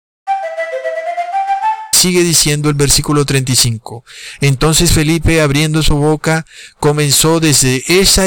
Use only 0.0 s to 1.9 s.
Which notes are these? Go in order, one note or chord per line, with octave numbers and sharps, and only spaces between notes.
G5
E5
E5
C5
E5
E5
F5
F5
G5
G5
A5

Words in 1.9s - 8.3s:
sigue diciendo el versículo 35. Entonces Felipe, abriendo su boca, comenzó desde esa